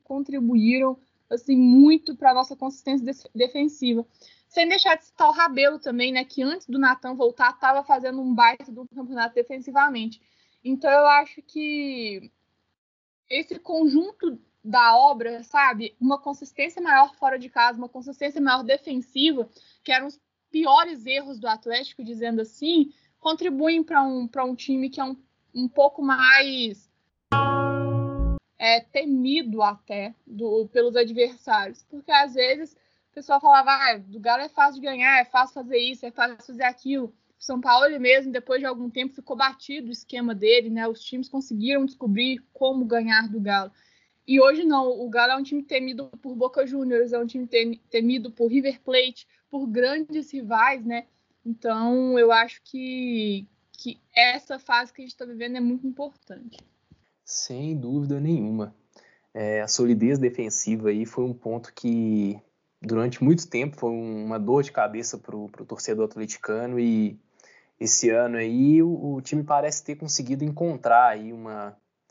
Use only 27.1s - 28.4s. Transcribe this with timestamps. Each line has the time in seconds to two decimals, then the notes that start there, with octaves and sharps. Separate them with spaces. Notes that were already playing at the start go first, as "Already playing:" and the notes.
27.32 A#2 C#4
28.18 A1